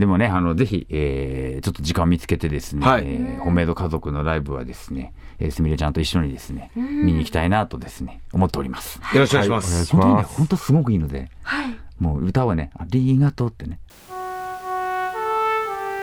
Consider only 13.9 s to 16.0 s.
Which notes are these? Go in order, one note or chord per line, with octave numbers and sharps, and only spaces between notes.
F#4
F#4
A4
G4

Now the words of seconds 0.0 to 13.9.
でもね、あの、ぜひ、えーちょっと時間を見つけてですね、はい。えーホメイド家族のライブはですね、えーすみれちゃんと一緒にですね、見に行きたいなとですね、思っております。よろしくお願いします。お願い。し本当にね、ます。本当すごくいいので、はいもう歌はね、ありがとうってね。